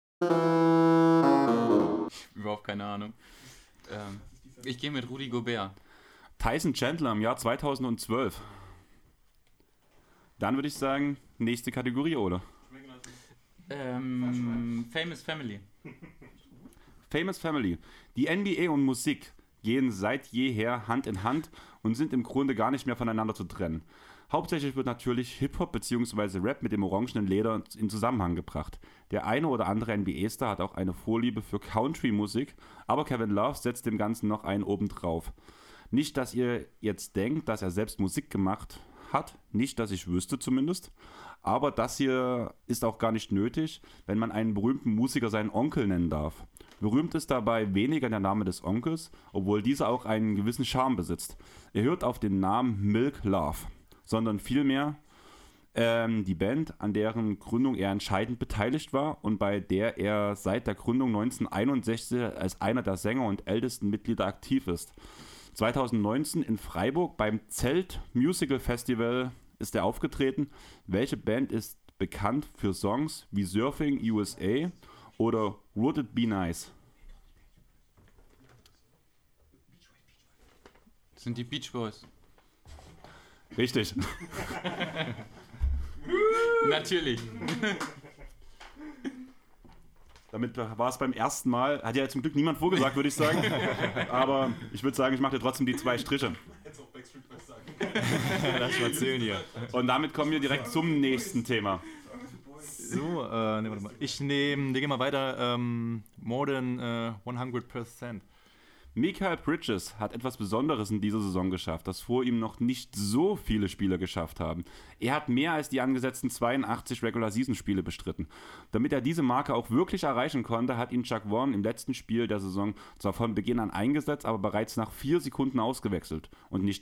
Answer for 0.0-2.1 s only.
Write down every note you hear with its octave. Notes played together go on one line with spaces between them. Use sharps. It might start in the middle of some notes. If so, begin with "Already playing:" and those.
F3
E3
C#3
A#2
G#2
E2